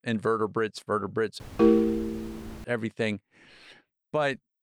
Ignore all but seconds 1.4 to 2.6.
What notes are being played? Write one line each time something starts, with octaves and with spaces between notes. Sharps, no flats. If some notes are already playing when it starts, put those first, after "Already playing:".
A3 E4 G4 A#4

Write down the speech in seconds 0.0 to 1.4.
invertebrates, vertebrates,